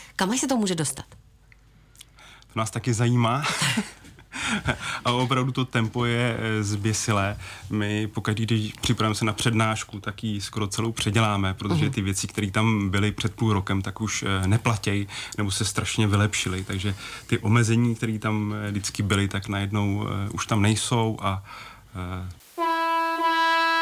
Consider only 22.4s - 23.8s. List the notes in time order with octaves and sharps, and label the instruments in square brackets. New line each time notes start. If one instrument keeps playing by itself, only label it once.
[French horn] E4
E4